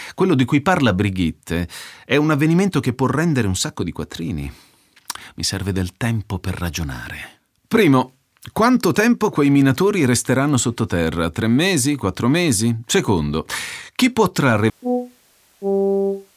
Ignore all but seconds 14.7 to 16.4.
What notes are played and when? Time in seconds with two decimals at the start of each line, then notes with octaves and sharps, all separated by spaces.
14.84 B3
15.63 G3